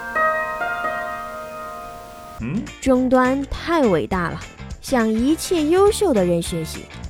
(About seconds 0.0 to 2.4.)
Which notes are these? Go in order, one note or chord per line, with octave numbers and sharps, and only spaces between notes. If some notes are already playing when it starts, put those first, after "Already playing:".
Already playing: A#3 C5
D#5
F5
D#5